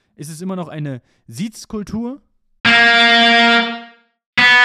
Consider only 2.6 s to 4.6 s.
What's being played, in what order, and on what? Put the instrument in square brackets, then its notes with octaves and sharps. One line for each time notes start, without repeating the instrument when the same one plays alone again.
[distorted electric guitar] A#3
B3